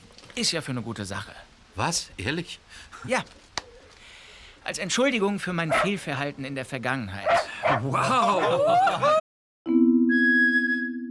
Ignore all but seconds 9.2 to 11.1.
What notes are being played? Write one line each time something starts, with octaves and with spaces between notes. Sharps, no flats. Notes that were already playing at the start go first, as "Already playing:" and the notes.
B3 C4 E4
G#6